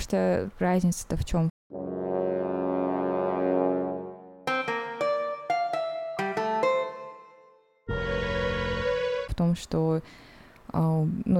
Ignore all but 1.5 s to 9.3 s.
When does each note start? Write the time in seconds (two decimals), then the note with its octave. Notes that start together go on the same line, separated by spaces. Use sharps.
1.72 C#2 F#2
4.47 C4
4.68 A#3
5.01 D5
5.50 F5
5.73 E5
6.19 G3
6.37 A3
6.63 C5
7.89 F1 D2 G2 A#4 B4 C#5